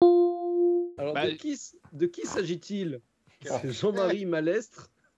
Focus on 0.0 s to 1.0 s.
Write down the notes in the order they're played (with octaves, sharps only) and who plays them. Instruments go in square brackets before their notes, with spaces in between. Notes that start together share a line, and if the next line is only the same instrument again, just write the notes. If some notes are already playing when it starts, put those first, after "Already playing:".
[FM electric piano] F4